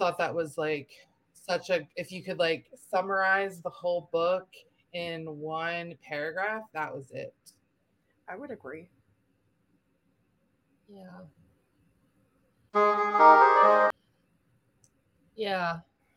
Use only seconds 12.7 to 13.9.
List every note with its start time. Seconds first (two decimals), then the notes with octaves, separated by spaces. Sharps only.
12.75 G#3 G#4
12.97 G#4
13.13 G#4
13.19 D#4 G4 A#4
13.41 G#4 C5
13.56 D5
13.62 G#3 C5 D#5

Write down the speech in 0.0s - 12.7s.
thought that was like such a, if you could like summarize the whole book in one paragraph, that was it. I would agree. Yeah.